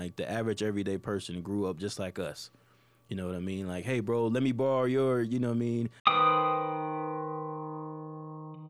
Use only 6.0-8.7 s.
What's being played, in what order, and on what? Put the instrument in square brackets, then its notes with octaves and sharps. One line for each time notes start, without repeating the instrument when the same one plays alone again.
[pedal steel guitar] D#3 B4 C5 G5 D#6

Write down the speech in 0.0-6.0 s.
Like the average everyday person grew up just like us. You know what I mean? Like, hey, bro, let me borrow your, you know what I mean?